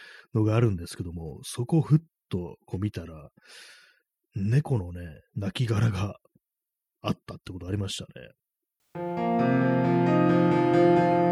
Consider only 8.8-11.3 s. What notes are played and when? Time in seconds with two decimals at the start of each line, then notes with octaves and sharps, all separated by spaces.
8.95 F3
9.17 A#3
9.39 C3
9.61 F3
9.84 F3
10.06 D#4
10.29 F3
10.51 F3
10.73 F3
10.96 F3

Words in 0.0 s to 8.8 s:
のがあるんですけども、そこをふっとこう見たら、猫のね、亡骸があったってことありましたね。